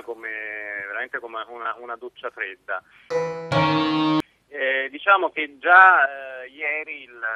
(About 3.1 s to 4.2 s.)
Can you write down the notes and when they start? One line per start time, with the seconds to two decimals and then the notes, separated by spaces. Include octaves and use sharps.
3.11 E3
3.52 D#3 A#3 C#4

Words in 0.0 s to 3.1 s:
come, veramente come una, una doccia fredda.